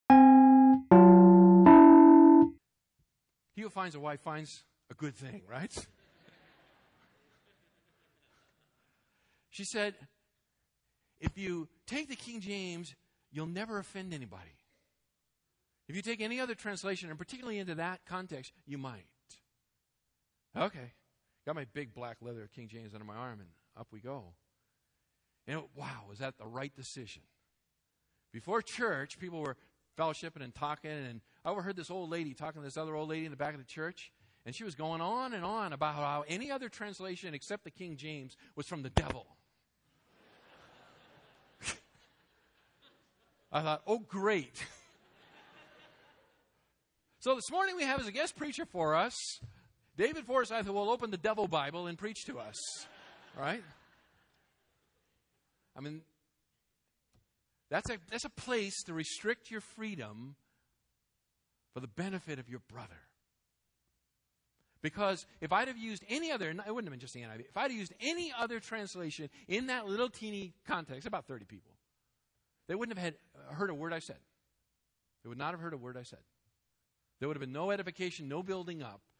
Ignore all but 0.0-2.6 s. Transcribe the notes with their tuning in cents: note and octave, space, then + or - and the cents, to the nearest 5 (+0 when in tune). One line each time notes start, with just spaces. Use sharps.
C4 +0 G#5 -25
F#3 +15 F4 -20 A5 +0
C#4 +40 E4 -10 A5 +15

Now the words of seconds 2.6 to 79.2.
He who finds a wife finds a good thing, right? she said, If you take the King James, you'll never offend anybody. If you take any other translation, and particularly into that context, you might. Okay. Got my big black leather King James under my arm, and up we go. Wow, was that the right decision? Before church, people were fellowshipping and talking, and I overheard this old lady talking to this other old lady in the back of the church, and she was going on and on about how any other translation except the King James was from the devil. I thought, oh, great. so this morning we have as a guest preacher for us David Forsyth, who will open the Devil Bible and preach to us. Right? I mean, that's a, that's a place to restrict your freedom for the benefit of your brother. Because if I'd have used any other, it wouldn't have been just the NIV, if I'd have used any other translation in that little teeny context, about 30 people, they wouldn't have had, uh, heard a word I said. They would not have heard a word I said. There would have been no edification, no building up.